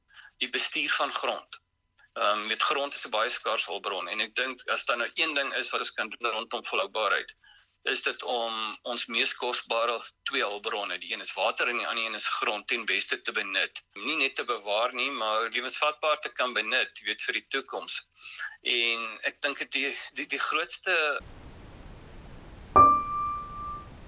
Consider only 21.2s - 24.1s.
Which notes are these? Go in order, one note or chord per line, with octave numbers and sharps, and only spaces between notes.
D6